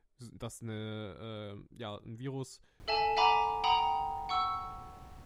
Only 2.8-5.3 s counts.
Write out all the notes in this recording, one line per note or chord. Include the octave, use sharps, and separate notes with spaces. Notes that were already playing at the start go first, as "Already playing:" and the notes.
A4 E5 G#5 A5
E5 F#5 G#5 A#5 B5 D6
F#5 G5 A#5 B5 D#6
F#5 C#6 E6